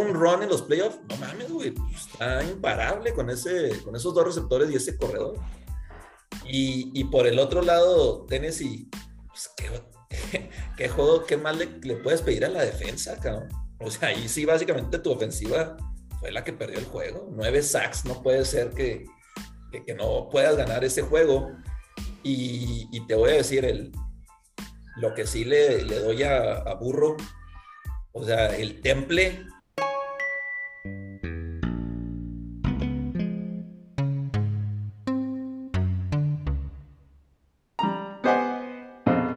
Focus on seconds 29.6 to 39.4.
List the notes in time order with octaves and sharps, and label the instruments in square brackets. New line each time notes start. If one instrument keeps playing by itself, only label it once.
[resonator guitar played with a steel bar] C#5 G#5
[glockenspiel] B6
[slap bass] G2
E2
A#1
F#1 C2 B3
C#2 A3 B3
F3 G#3
[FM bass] C#3
G#2
C4
F#2
D3
C#2
[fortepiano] G3 A#5
B3 G4 C5 D#5 F#5 G#5
A#1 F2 B2 C5 D#5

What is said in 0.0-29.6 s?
un run en los playoffs, no mames, güey, está imparable con, ese, con esos dos receptores y ese corredor. Y, por el otro lado, Tennessee, pues, ¿qué, qué, juego, qué más le, le, puedes pedir a la defensa, cabrón? O sea, ahí sí, básicamente tu ofensiva fue la que perdió el juego. Nueve sacks, no puede ser que, que, no puedas ganar ese juego. Y, y, te voy a decir, el, lo que sí le, le doy a, a, Burro, o sea, el temple